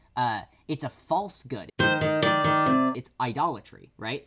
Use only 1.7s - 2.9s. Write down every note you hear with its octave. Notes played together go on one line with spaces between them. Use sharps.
D#3 C5
D#3
D#3 D5
D#3
C3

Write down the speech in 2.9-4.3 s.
It's idolatry, right?